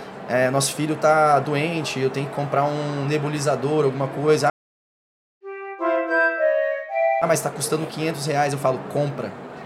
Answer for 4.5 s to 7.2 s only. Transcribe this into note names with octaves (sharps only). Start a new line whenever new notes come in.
G4
E4 F4 C5 C6
E4 B4 G6
C#5 D#5
E5 G5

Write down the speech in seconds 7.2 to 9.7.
Ah, mas está custando 500 reais. Eu falo, compra.